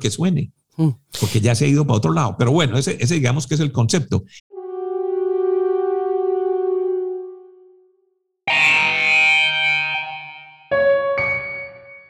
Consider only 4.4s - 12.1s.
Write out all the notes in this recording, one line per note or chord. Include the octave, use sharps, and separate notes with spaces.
F#4 G4
G5 A#5
C#5
C#7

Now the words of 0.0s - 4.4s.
a que suene, mm. porque ya se ha ido para otro lado. Pero bueno, ese, ese digamos que es el concepto.